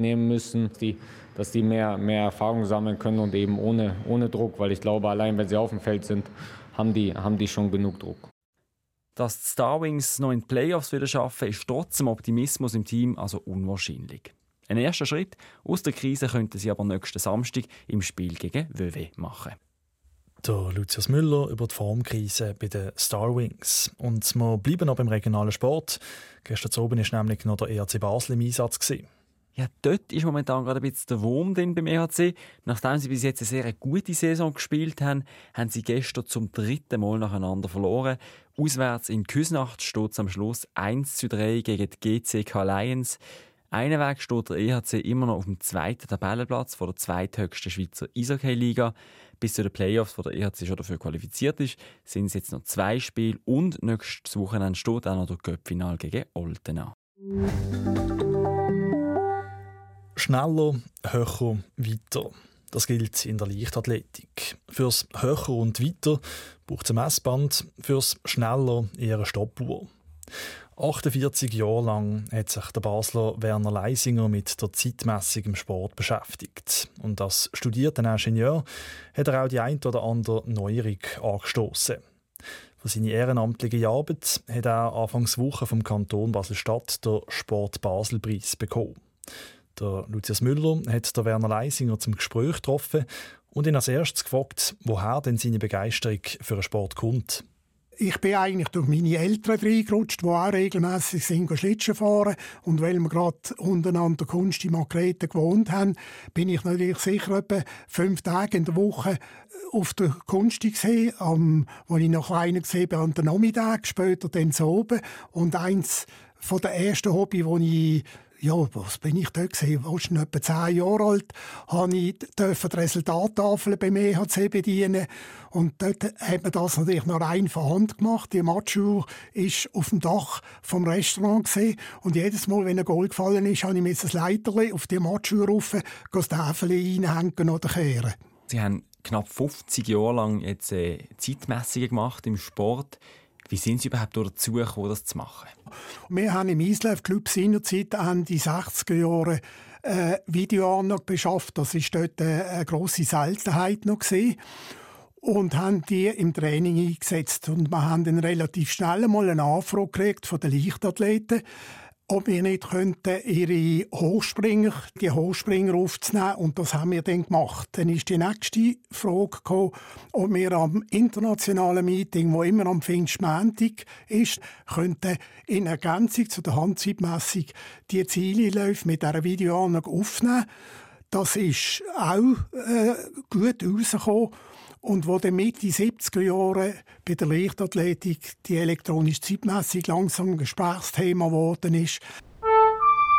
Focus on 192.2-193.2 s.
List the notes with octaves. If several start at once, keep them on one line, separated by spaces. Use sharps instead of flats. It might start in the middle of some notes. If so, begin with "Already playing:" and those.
A4
D6